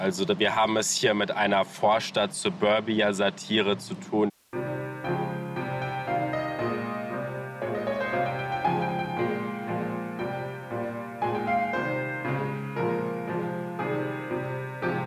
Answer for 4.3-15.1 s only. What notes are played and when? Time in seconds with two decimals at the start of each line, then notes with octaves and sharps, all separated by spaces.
4.53 C3 D#3 G3
5.04 C#3 F3 G#3 G5
5.56 C3 G3 G5
5.82 G5
6.07 C3 D#3 G3 F5
6.33 D#5
6.59 A#2 G#3 D#5
7.10 C3 G3
7.62 A#2 G#3 C#5
7.75 D#5
7.87 C#5
8.00 C5
8.13 C3 F5
8.16 G3
8.26 G5
8.39 G5
8.52 G5
8.64 C#3 F3 G#3 G#5
8.82 G5
8.99 G5
9.17 A#2 G#3
9.67 A#2 F3 G#3
10.19 C3 G3 G5
10.71 A#2 G3
11.22 A#2 G#3 G#5
11.35 G5
11.47 F5
11.73 C3 D#3 G3 C5
12.25 C#3 G#3
12.76 A#2 F3 G#3 A#4
13.27 C3 F3 G#3
13.79 C3 D#3 G3 G#4
14.30 C3 G3
14.82 C3 F3 G#3 G4